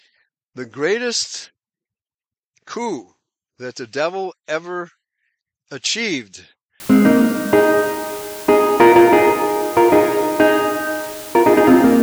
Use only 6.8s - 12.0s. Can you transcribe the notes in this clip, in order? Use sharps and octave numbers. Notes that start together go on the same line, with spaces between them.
G#3 C4
A#3 D#4
D#4 G#4
D#4 G#4
F4 A#4
F4 A#4
D#4 G#4
F4 A#4
D#4 G#4
D#4 G#4
F4 A#4
D#4 G#4
D#4 G#4
C4 F4
A#3